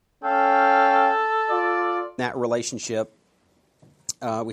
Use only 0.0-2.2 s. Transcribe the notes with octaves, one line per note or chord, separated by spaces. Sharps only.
C#4 A4 F5 G5
F4 D5